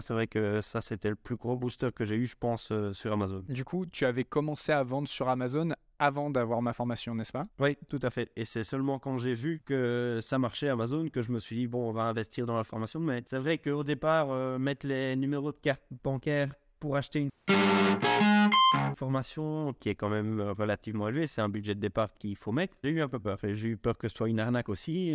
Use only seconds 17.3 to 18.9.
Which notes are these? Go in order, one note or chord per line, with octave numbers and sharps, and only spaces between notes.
G#2 G3
A#2 G#4
G#3
C6
C#2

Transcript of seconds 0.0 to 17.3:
C'est vrai que ça, c'était le plus gros booster que j'ai eu, je pense, euh, sur Amazon. Du coup, tu avais commencé à vendre sur Amazon avant d'avoir ma formation, n'est-ce pas? Oui, tout à fait. Et c'est seulement quand j'ai vu que ça marchait Amazon que je me suis dit, bon, on va investir dans la formation. Mais c'est vrai qu'au départ, euh, mettre les numéros de carte bancaire pour acheter une